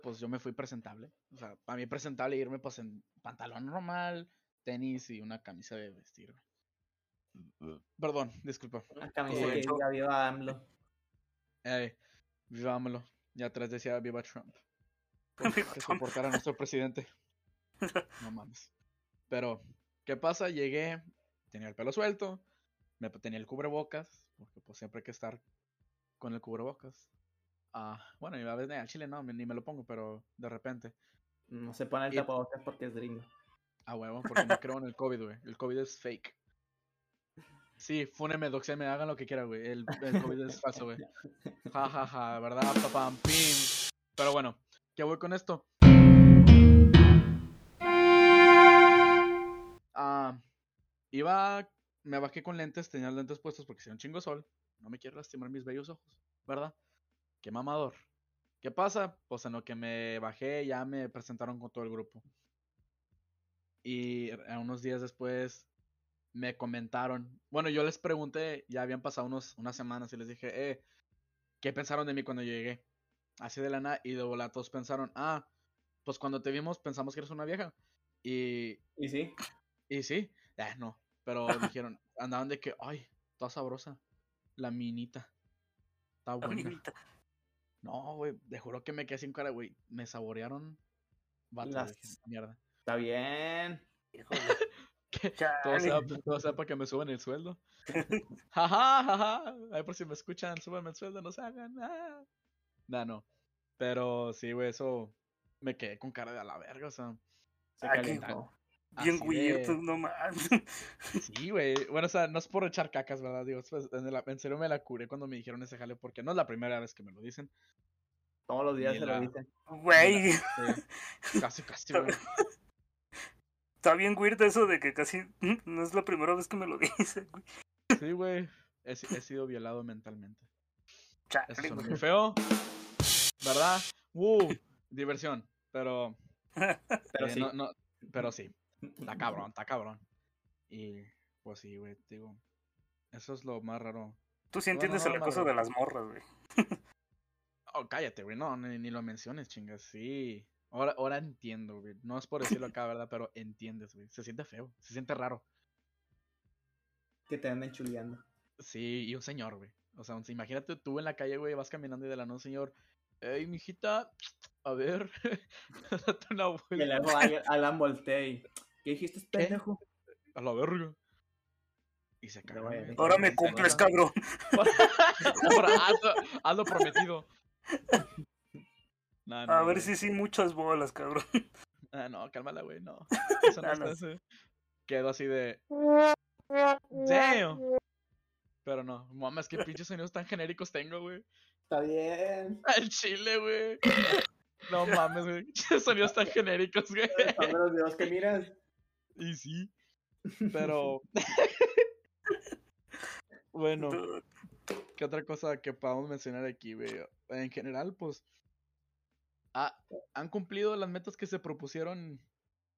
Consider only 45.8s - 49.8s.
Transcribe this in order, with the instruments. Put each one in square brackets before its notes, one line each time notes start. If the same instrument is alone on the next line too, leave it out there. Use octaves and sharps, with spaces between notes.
[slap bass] F1 D2 F#3 C4
D#2 G#2 D#3 A#3
G#1 E2 A#2
[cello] F4 G5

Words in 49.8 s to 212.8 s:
Ah, iba, me bajé con lentes, tenía lentes puestos porque hacía un chingo sol. No me quiero lastimar mis bellos ojos, ¿verdad? Qué mamador. ¿Qué pasa? Pues en lo que me bajé ya me presentaron con todo el grupo. Y unos días después me comentaron. Bueno, yo les pregunté, ya habían pasado unos, unas semanas y les dije, eh, ¿qué pensaron de mí cuando yo llegué? Así de la nada, y de volada todos pensaron, ah, pues cuando te vimos pensamos que eres una vieja. Y, Y sí, y sí, eh, no, pero dijeron, andaban de que, ay, está sabrosa, la minita, está buena. Amiguita. No, güey, te juro que me quedé sin cara, güey, me saborearon. Vato, Las- dije, mierda. está bien. Híjole. Todo sea, todo sea para que me suban el sueldo. Jaja, jaja. Ahí por si me escuchan, súbanme el sueldo, no se hagan. Ah. No, no. Pero sí, güey, eso me quedé con cara de a la verga, o sea. Se Ah. Bien weird, de- no más. Sí, güey. Bueno, o sea, no es por echar cacas, ¿verdad? Digo, pues, en, serio me la curé cuando me dijeron ese jale, porque no es la primera vez que me lo dicen. Todos los días Ni se la- lo dicen. Güey, Sí. Casi, casi, güey. está bien weird eso de que casi no es la primera vez que me lo dicen, güey. Sí, güey. He, si- he sido violado mentalmente. Chale, Eso suena muy feo. ¿Verdad? ¡Uh! Diversión. Pero. Pero eh, sí. no- no- pero sí. Está cabrón, está cabrón. Y pues sí, güey, digo. Eso es lo más raro. Tú sí entiendes no, el acoso de las morras, güey. Oh, cállate, güey. No, ni, ni lo menciones, chingas. Sí. Ahora, ahora entiendo, güey. No es por decirlo acá, ¿verdad? Pero entiendes, güey. Se siente feo. Se siente raro. Que te anden chuleando. Sí, y un señor, güey. O sea, imagínate tú en la calle, güey, vas caminando y de la un señor. Ey, mijita, a ver. Date una Y vuelta. luego Alan- Alan voltea y. ¿Qué dijiste, pendejo? A la verga. Y se caga. güey. Ahora me cumples, cabrón. Ahora, hazlo, hazlo prometido. No, A ver si sí, muchas bolas, cabrón. Ah, no, cálmala, güey, no. Eso no Ah, está no. así. Quedó así de. Damn. Pero no, mames, qué pinches sonidos tan genéricos tengo, güey. Está bien. Al chile, güey. No mames, güey. Sonidos tan genéricos, güey. Los videos que miras. Y sí. Pero. bueno, ¿qué otra cosa que podamos mencionar aquí, güey? En general, pues. Ah, ¿Han cumplido las metas que se propusieron